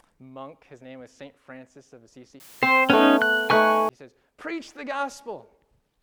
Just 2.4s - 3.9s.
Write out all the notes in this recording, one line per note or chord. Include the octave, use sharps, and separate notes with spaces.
C4 C5
A3 B3 C#4 D#4
F#6
A3 D#4 B4 G#5 C#6 F#6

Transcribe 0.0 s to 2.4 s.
monk, his name was St. Francis of Assisi.